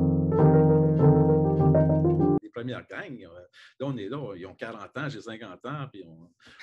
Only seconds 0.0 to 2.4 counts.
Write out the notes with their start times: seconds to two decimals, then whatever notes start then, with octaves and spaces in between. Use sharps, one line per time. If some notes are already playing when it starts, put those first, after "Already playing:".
Already playing: F2 D#3
0.32 A4
0.39 F2 D#3 G4
0.53 A#4
0.69 A#4
0.83 A#4
0.99 F2 D#3 A4
1.14 A4
1.28 A#4
1.44 G4
1.59 F2 G4
1.63 D#3
1.75 D#4
1.89 D#4
2.04 F4
2.19 D3 F3 G4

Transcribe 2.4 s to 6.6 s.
des premières gangs. Là, on est là, ils ont 40 ans, j'ai 50 ans, puis on,